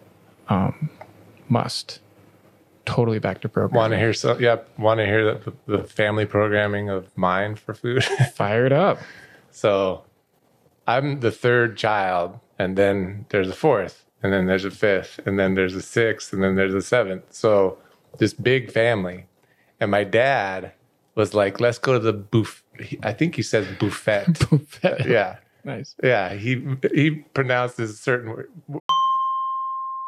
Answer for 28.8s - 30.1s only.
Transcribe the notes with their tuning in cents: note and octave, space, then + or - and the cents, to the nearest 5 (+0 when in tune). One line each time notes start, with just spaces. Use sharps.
C6 +20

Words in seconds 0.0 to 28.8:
um, must. Totally back to program. Want to hear so? Yeah. Want to hear the, the family programming of mine for food? Fired up. So I'm the third child, and then there's a fourth, and then there's a fifth, and then there's a sixth, and then there's a seventh. So this big family. And my dad was like, let's go to the buff. I think he says buffet. buffet. yeah. Nice. Yeah. He he pronounced this certain word.